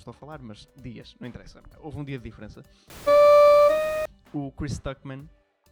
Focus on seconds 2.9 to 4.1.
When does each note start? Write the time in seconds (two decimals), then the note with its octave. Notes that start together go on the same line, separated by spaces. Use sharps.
3.07 D5
3.69 D#5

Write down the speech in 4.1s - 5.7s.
O Chris Tuckman,